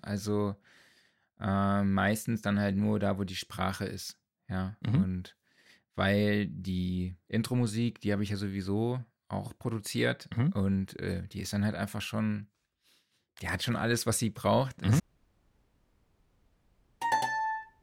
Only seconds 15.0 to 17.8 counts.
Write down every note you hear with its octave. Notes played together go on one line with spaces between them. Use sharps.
A#5
A5
A5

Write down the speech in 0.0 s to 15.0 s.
Also äh, meistens dann halt nur da, wo die Sprache ist. Ja. Mhm. Und weil die Intro-Musik, die habe ich ja sowieso auch produziert Mhm. und äh, die ist dann halt einfach schon, die hat schon alles, was sie braucht, Mhm.